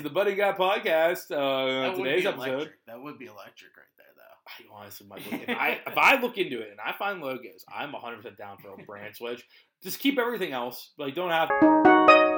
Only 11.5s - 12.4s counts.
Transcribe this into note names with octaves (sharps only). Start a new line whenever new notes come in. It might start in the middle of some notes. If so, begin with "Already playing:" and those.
Already playing: G#4 C#5
D#4
D#4 F#4 F#5
C#5 D#5 D#6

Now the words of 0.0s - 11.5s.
is the Buddy Guy podcast. Uh, today's episode. That would be electric right there, though. I honestly might look, if I if I look into it and I find logos, I'm 100 percent down for a brand switch. Just keep everything else. Like, don't have